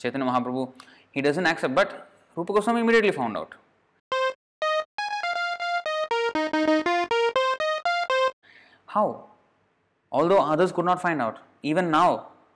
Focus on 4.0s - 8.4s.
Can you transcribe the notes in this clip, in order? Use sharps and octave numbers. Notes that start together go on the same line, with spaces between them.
C5
D#5
G#5
G#5
F5
F5
F5
D#5
A#4
D#4
D#4
D#4
F4
A#4
C5
D#5
F5
C5